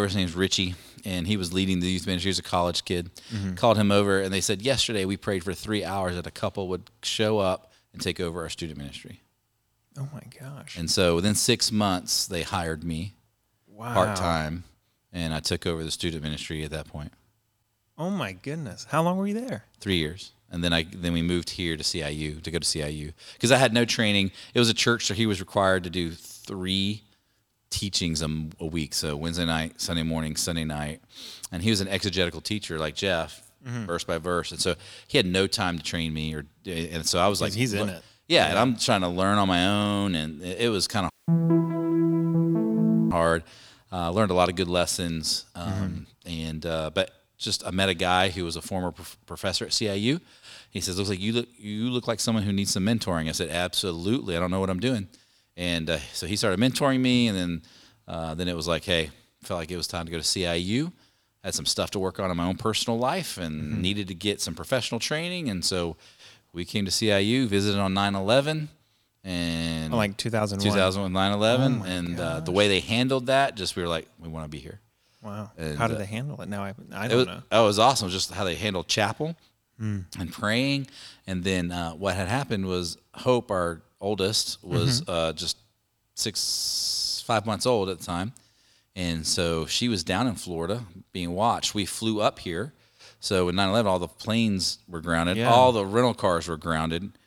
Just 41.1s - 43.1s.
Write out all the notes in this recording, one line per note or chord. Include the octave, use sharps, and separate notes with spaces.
E3
E4
E4
E4
E4
E3
A3
E3